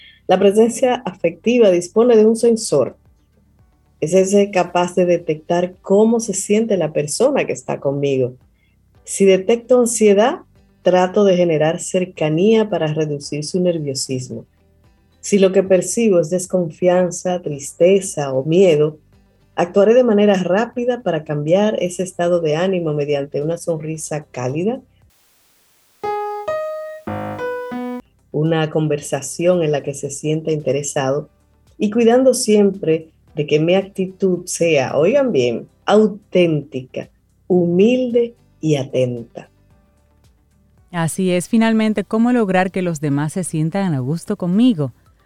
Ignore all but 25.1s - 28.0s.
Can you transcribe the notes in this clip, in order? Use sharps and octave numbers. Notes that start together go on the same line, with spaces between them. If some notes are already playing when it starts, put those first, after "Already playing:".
G#4
D#5
G#1
B4
B3